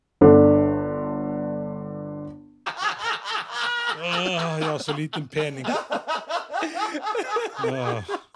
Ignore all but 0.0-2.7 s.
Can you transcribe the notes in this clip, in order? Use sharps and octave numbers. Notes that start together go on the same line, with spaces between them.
G1 D3 D4